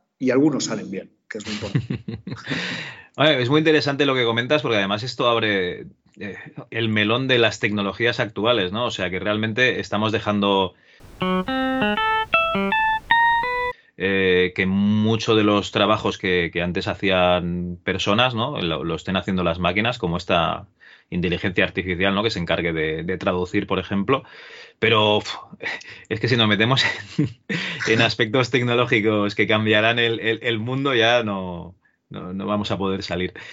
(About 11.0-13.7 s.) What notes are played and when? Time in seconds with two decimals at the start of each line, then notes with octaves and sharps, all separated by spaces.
11.22 F#3
11.48 C4
11.82 G#3
11.97 A4
12.34 E5
12.55 G3
12.72 A5
13.11 A#5
13.43 B4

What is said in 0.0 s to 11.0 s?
y algunos salen bien, que es muy importante. es muy interesante lo que comentas porque además esto abre eh, el melón de las tecnologías actuales, ¿no? O sea que realmente estamos dejando